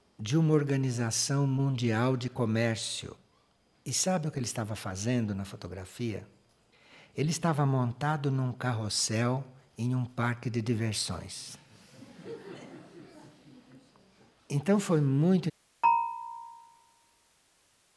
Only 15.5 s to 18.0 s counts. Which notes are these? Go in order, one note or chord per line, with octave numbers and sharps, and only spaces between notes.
A#5 B5